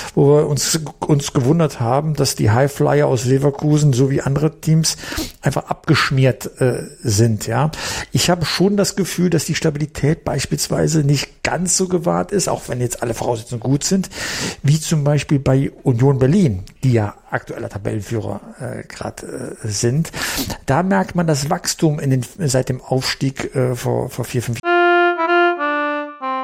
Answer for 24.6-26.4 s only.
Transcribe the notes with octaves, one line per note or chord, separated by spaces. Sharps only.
F4
E4
F4
D4
C4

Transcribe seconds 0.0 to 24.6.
wo wir uns, uns gewundert haben, dass die Highflyer aus Leverkusen sowie andere Teams einfach abgeschmiert äh, sind. Ja, Ich habe schon das Gefühl, dass die Stabilität beispielsweise nicht ganz so gewahrt ist, auch wenn jetzt alle Voraussetzungen gut sind, wie zum Beispiel bei Union Berlin, die ja aktueller Tabellenführer äh, gerade äh, sind. Da merkt man das Wachstum in den, seit dem Aufstieg äh, vor, vor vier, fünf